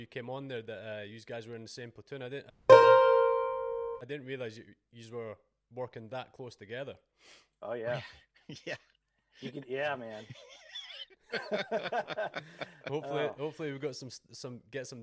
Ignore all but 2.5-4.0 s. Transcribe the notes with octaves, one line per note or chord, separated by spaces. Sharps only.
A#4 C5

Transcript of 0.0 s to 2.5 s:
you came on there that uh, you guys were in the same platoon. I didn't